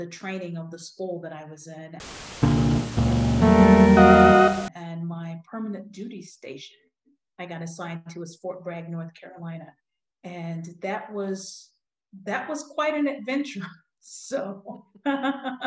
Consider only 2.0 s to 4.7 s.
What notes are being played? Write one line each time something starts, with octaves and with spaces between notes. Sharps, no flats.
C2 A#2 D3
C#2 A#2
E2 F#3 G3 A3 A#3 A#4
F#4 D#5 F5